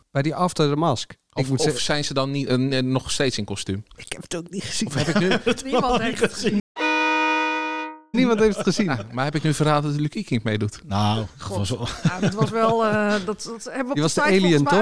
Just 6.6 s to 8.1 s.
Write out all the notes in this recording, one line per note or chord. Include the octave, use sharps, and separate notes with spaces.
D#4 B4